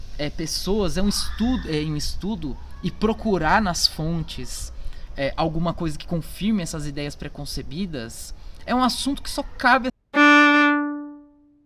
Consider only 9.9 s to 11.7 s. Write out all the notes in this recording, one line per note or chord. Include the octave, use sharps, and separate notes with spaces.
D4